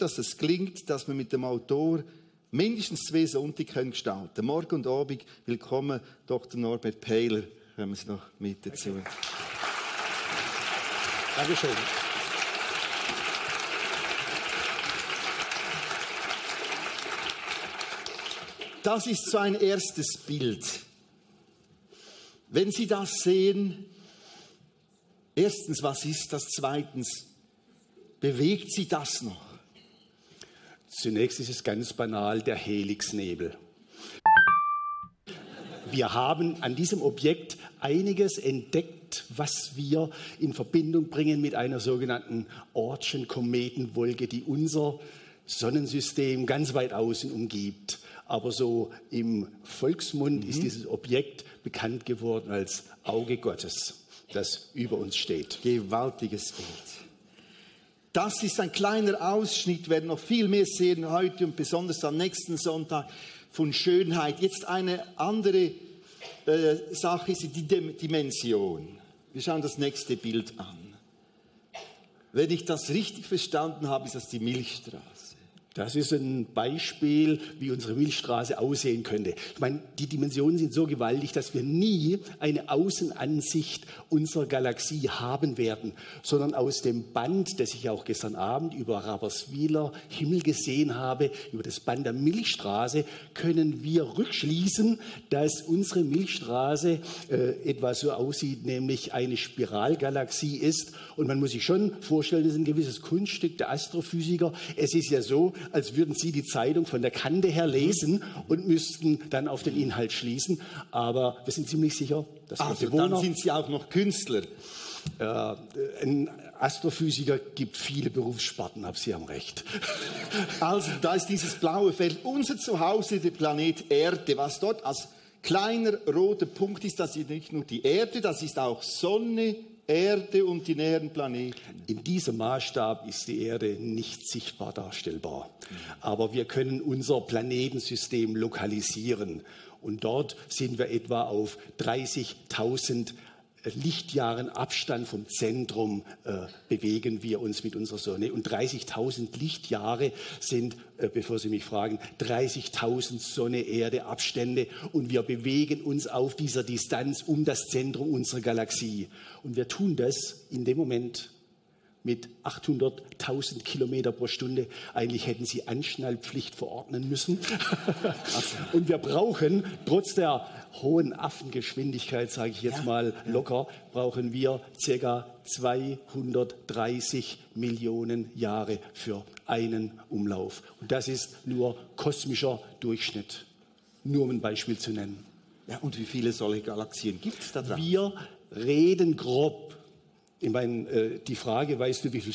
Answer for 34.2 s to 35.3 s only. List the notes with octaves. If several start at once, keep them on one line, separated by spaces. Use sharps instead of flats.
A5
G6
D6